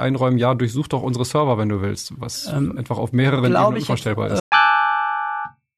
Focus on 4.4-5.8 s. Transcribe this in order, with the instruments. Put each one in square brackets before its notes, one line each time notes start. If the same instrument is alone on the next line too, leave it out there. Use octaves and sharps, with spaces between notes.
[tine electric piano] G#5 A5 D6 E6 F#6 G6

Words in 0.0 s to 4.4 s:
einräumen, ja, durchsuch doch unsere Server, wenn du willst, was ähm, einfach auf mehreren Ebenen vorstellbar ist.